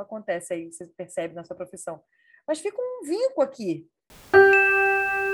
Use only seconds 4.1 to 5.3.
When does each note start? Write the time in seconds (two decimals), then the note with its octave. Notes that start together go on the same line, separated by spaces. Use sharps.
4.34 G4 G6
4.53 E7